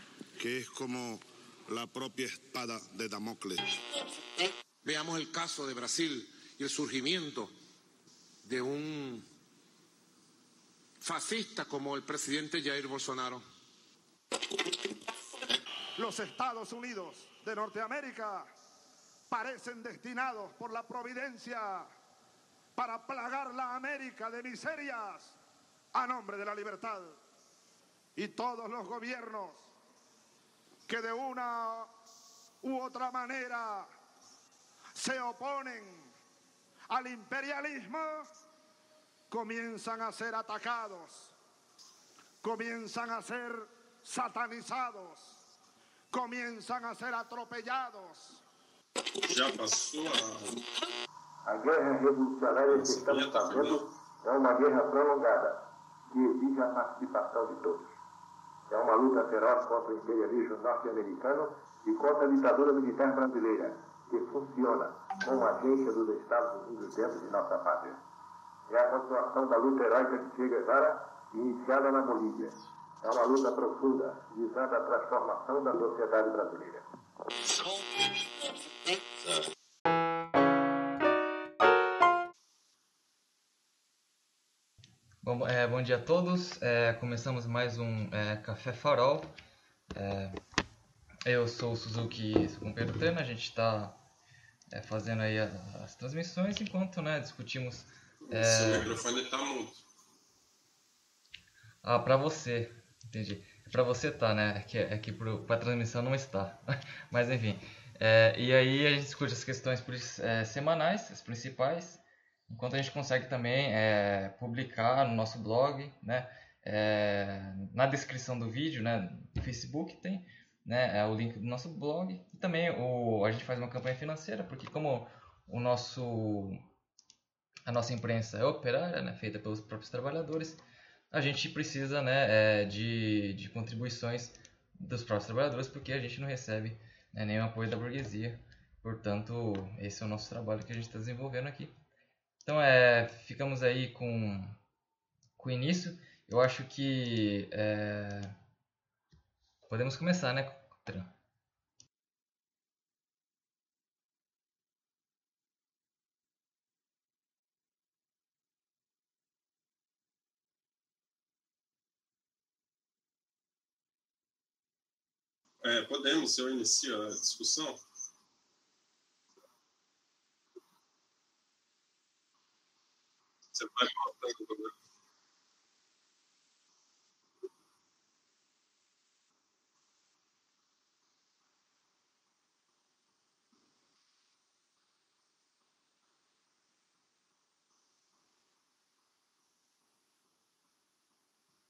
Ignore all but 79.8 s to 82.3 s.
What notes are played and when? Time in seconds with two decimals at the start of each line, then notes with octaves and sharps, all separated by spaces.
79.85 E3
80.34 C#3 E3 C#4 C#6
81.00 D#4 F#4 D5
81.60 F#4 A4 A#4 C#5 F#5 D#6
82.00 F4 C6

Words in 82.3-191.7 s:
Bom, é, bom dia a todos. É, começamos mais um é, Café Farol. É, eu sou o Suzuki com Pedro Trena. A gente está é, fazendo aí as, as, transmissões enquanto né, discutimos. É, Seu microfone está mudo. Ah, para você. Entendi. Para você tá, né? É que, é que para a transmissão não está. Mas enfim. É, e aí a gente discute as questões é, semanais, as principais, enquanto a gente consegue também é, publicar no nosso blog, né? É, na descrição do vídeo, né? No Facebook tem né, é o link do nosso blog e também o, a gente faz uma campanha financeira porque como o nosso a nossa imprensa é operária, né, feita pelos próprios trabalhadores, a gente precisa né, é, de, de contribuições dos próprios trabalhadores porque a gente não recebe né, nenhum apoio da burguesia. Portanto, esse é o nosso trabalho que a gente está desenvolvendo aqui. Então, é, ficamos aí com, com o início. Eu acho que é, podemos começar, né, Tran? É, podemos, eu inicio a discussão. Você vai mostrando